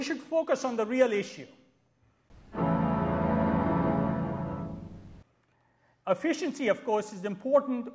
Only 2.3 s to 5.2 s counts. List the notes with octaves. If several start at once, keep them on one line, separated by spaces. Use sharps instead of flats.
G1 E2 C#3 E3 F3 A3